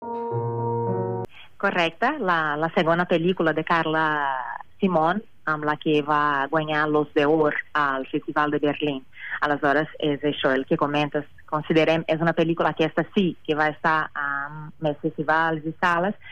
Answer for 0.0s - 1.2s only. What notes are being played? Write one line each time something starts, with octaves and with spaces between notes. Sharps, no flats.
A#3
A#2
A#3
F#3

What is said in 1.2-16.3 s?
Correcte, la, la segona pel·lícula de Carla Simón amb la que va guanyar l'Os d'Or al Festival de Berlín. Aleshores, és això el que comentes. Considerem, és una pel·lícula aquesta sí, que va estar en més festivals i sales,